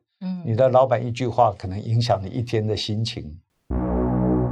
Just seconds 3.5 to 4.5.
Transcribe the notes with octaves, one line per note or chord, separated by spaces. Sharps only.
B1